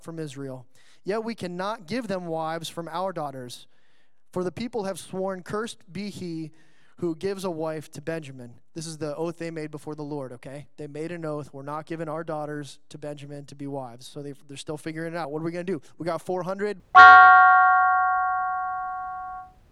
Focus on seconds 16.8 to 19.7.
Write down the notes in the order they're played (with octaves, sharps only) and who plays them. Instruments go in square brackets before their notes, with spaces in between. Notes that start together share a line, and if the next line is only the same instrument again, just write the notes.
[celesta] F#5 C#6 F6 G6 A#6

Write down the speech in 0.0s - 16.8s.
from Israel. Yet we cannot give them wives from our daughters. For the people have sworn, Cursed be he who gives a wife to Benjamin. This is the oath they made before the Lord, okay? They made an oath. We're not giving our daughters to Benjamin to be wives. So they, they're still figuring it out. What are we going to do? We got 400,